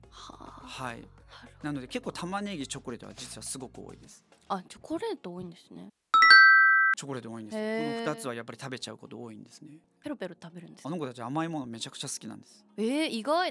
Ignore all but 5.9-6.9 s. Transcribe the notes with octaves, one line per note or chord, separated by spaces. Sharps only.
E6
B6
G6